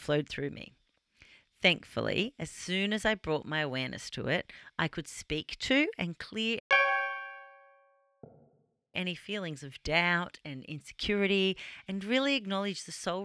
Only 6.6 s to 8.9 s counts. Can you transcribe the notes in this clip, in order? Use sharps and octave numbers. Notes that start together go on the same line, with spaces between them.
C#5 G5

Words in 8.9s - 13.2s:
any feelings of doubt and insecurity and really acknowledge the soul